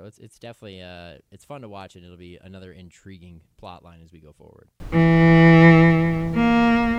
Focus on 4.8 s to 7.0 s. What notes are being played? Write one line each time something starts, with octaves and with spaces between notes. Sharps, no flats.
E3
A#3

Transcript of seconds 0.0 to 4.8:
it's it's definitely uh, it's fun to watch and it'll be another intriguing plot line as we go forward.